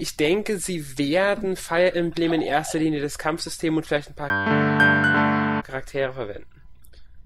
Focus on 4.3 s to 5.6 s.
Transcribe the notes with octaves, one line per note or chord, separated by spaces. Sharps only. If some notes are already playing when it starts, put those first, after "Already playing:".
Already playing: G2 G6
D3 A3
G2 G6
F#6
D3 A3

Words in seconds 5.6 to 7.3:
Charaktere verwenden.